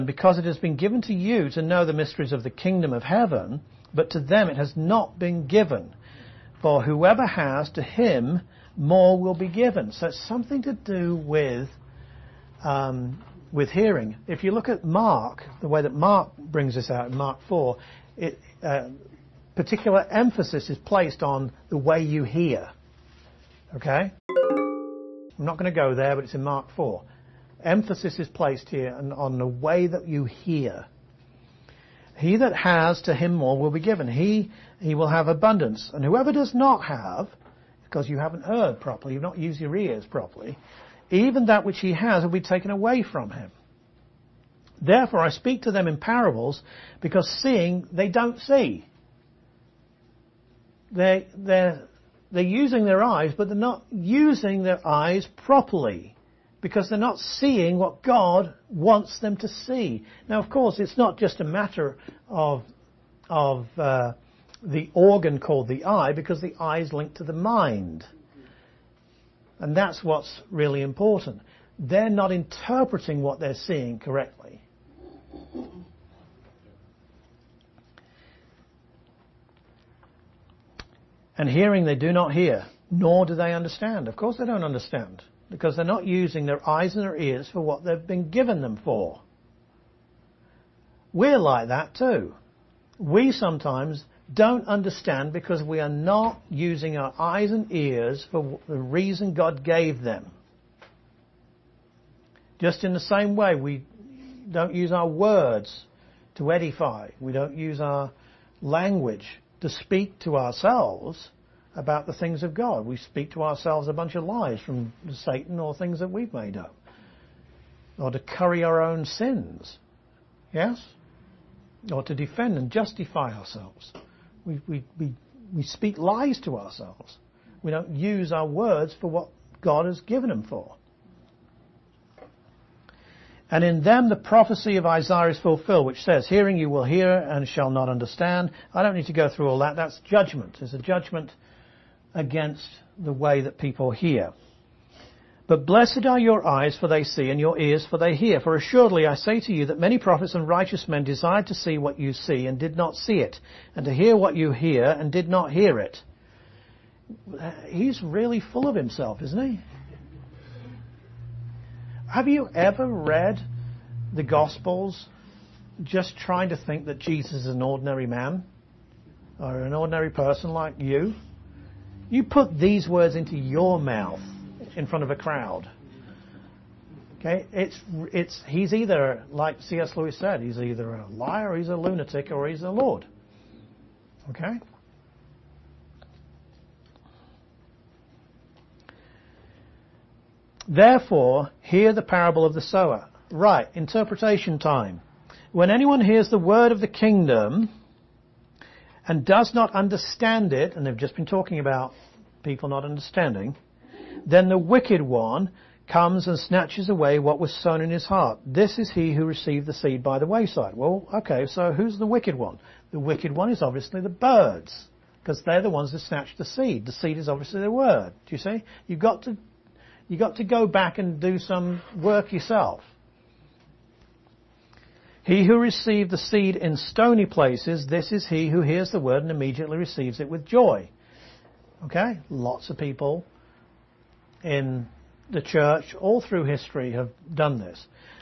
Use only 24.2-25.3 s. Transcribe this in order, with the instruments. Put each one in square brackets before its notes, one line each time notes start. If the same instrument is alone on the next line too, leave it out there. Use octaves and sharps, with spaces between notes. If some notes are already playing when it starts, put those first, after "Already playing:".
[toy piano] F#4
C5
A4
D4
G#4